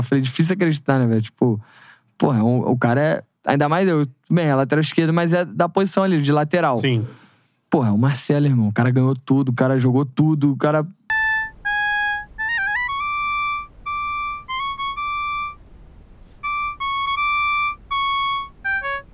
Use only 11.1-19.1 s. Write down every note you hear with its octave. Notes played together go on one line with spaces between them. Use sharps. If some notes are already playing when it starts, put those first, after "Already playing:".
Already playing: A5
G#5
A5
A#5
G5
G#5
B5
C#6
D6
D6
C6
C#6
C#6
D6
D6
C#6
C#6
D6
C#6
G5
C#5